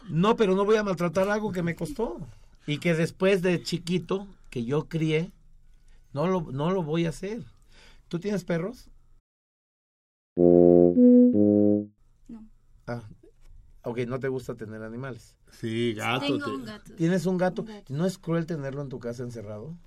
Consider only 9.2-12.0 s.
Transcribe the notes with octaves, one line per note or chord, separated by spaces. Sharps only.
F2
B3
G#2